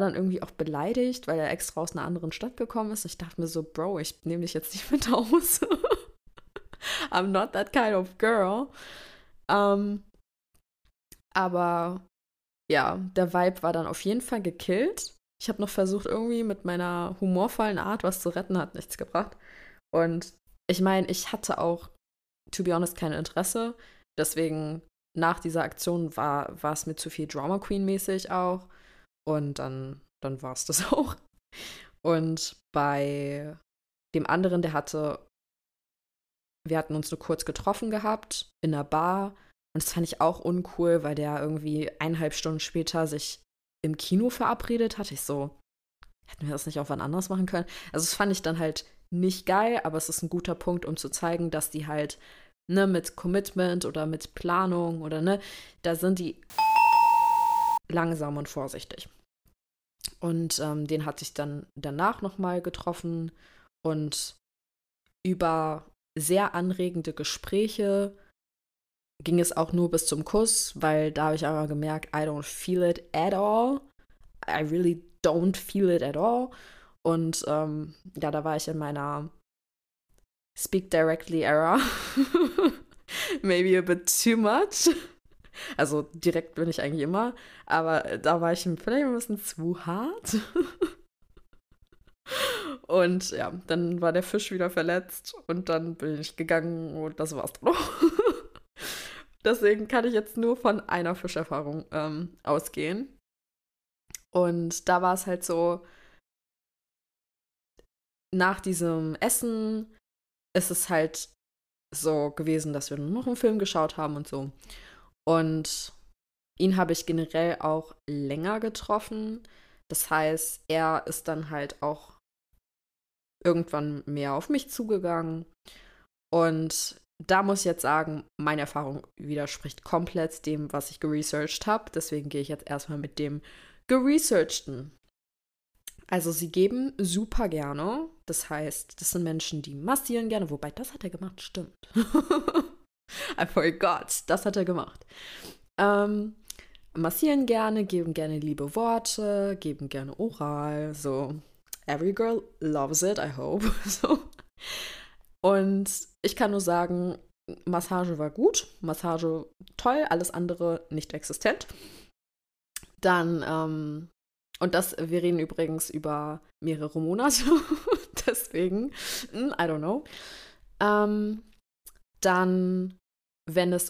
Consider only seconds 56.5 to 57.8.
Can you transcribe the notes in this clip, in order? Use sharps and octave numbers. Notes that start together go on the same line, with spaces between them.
A5
A#5
A#5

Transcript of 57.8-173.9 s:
langsam und vorsichtig. Und ähm, den hatte ich dann danach nochmal getroffen und über sehr anregende Gespräche ging es auch nur bis zum Kuss, weil da habe ich aber gemerkt, I don't feel it at all. I really don't feel it at all. Und ähm, ja, da war ich in meiner Speak directly error. Maybe a bit too much. Also direkt bin ich eigentlich immer, aber da war ich vielleicht ein bisschen zu hart. Und ja, dann war der Fisch wieder verletzt und dann bin ich gegangen und das war's dann auch. Deswegen kann ich jetzt nur von einer Fischerfahrung ähm, ausgehen. Und da war es halt so, nach diesem Essen ist es halt so gewesen, dass wir noch einen Film geschaut haben und so. Und ihn habe ich generell auch länger getroffen. Das heißt, er ist dann halt auch irgendwann mehr auf mich zugegangen. Und da muss ich jetzt sagen, meine Erfahrung widerspricht komplett dem, was ich geresearched habe. Deswegen gehe ich jetzt erstmal mit dem geresearchten. Also sie geben super gerne. Das heißt, das sind Menschen, die massieren gerne. Wobei, das hat er gemacht, stimmt. I forgot. Das hat er gemacht. Ähm, massieren gerne, geben gerne liebe Worte, geben gerne Oral. So, every girl loves it, I hope. so. Und ich kann nur sagen, Massage war gut, Massage toll, alles andere nicht existent. Dann, ähm, und das, wir reden übrigens über mehrere Monate, deswegen, hm, I don't know. Ähm, dann, wenn es